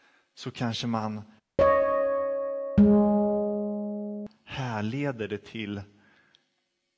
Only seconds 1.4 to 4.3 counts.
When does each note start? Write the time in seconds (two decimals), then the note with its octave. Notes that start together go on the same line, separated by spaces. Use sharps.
1.59 C#5 D#5
2.78 G#3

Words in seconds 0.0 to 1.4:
så kanske man